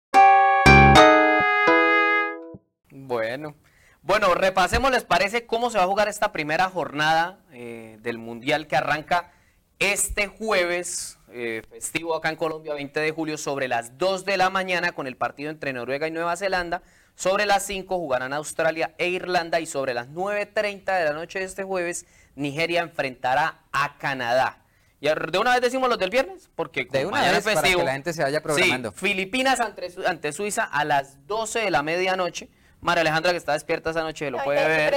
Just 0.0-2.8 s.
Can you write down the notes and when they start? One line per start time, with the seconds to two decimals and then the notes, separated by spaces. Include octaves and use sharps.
0.14 G4 C#5
0.66 C#2 G4 G5
0.95 D#4 G#4 A4 D#5 F#5 D#6
1.67 E4 B4